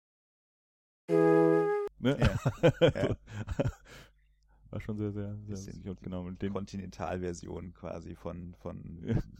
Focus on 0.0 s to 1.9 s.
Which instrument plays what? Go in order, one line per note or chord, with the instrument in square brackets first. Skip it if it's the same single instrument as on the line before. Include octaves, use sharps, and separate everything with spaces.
[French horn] E3 [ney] G#4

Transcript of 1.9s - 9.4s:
Ne? Ja. War schon sehr, sehr, sehr lustig. Und genau, mit dem, Kontinentalversion quasi von von Ja.